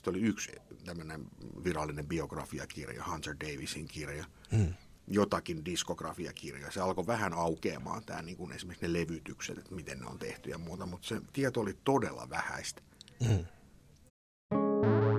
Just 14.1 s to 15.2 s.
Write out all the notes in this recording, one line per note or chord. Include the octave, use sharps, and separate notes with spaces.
G#3 C#4
A2
A2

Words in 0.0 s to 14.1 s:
Sitten oli yksi tämmöinen virallinen biografiakirja, Hunter Davisin kirja, mm jotakin diskografiakirjoja. Se alkoi vähän aukeamaan tämä niin kuin esimerkiksi ne levytykset, että miten ne on tehty ja muuta, mutta se tieto oli todella vähäistä. Mm.